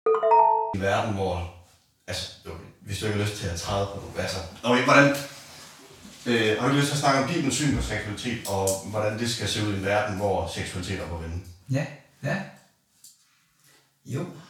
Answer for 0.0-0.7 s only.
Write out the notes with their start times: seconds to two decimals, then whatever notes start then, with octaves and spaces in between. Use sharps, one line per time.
0.06 A4
0.15 C6
0.23 E5
0.31 A#5
0.39 A5